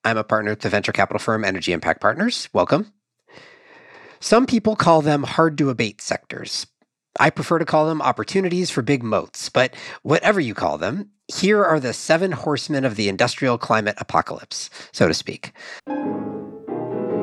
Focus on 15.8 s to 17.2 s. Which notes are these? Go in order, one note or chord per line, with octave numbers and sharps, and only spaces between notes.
C4 D4 E4 G#5
F2 A2 D#3 E3 G#3 C#4
A3
B2 D#3 F4 G4 G#4
E3 F#3 G#3 A3 B3
A2 F3 G#3 A3 D4 G#4